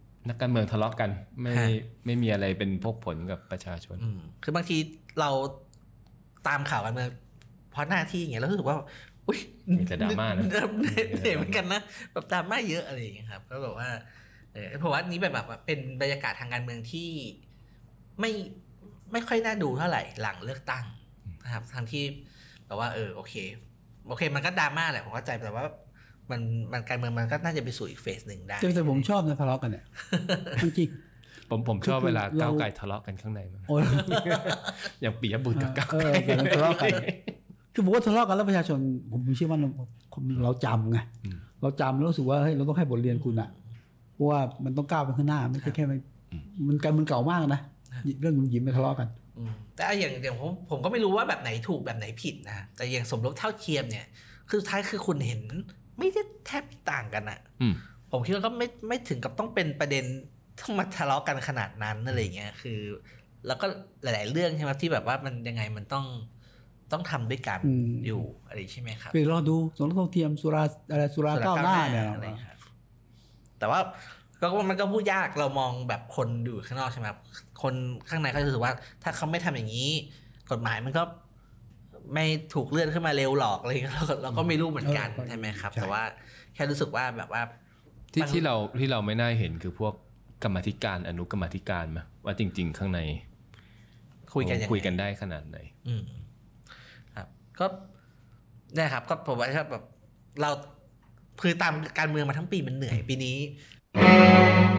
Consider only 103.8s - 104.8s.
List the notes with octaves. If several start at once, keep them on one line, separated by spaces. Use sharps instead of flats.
G#2 F#3